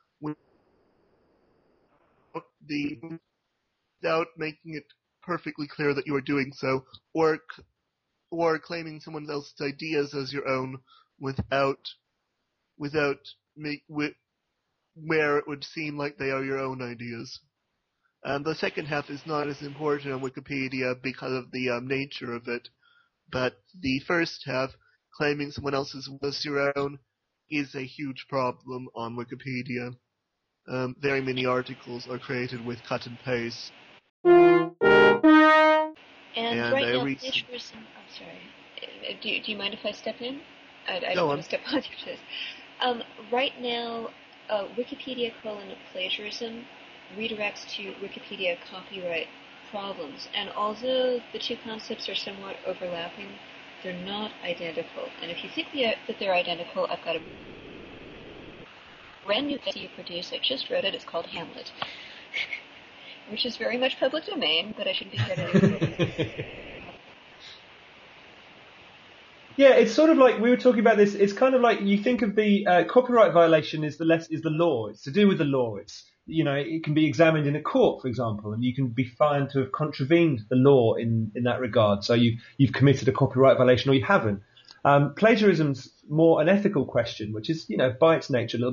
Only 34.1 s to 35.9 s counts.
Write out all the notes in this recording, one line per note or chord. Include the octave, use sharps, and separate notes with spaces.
E3 F4
B2 D3 G#3 G4 A#4
D#4